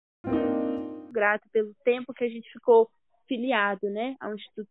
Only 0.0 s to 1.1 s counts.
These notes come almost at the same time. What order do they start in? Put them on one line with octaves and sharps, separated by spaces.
F4 C4 A#3 D#4 D4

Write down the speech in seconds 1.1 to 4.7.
grato pelo tempo que a gente ficou filiado, né, ao Instituto